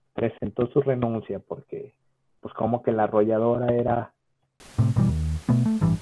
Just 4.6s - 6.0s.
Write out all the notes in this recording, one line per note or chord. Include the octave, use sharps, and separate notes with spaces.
A2 C3
G#1 B2 E3 G3
D#2
B2 A3 B3
A3
A1 G2 E3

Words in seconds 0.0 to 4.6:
presentó su renuncia porque pues como que la arrolladora era